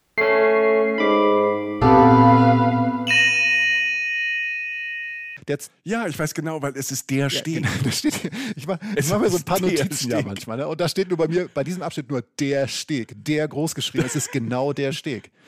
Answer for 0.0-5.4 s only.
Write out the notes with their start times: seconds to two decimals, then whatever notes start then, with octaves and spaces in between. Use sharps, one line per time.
0.18 A3 C#4 C7
0.98 G#2 B5 D6
1.81 A#2 B3 C4 G4 A4 B4 F5
3.07 A#6 D#7 E7 F#7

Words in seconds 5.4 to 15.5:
Der ja, ich weiß genau, weil es ist der Steg. Ja, genau, steht, ich mache mach mir so ein paar Notizen ja manchmal. Ne? Und da steht nur bei mir, bei diesem Abschnitt nur der Steg, der groß geschrieben. Es ist genau der Steg.